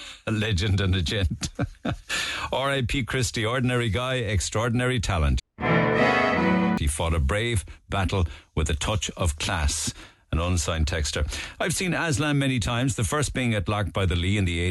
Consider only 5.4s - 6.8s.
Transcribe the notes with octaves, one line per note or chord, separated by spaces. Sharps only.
D2 B2 D3 E3
A#3 B3 C#4 G#4 D#5 E5
E2 A2 F#3 B4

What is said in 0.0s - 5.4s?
a legend and a gent. R.I.P. Christy, ordinary guy, extraordinary talent.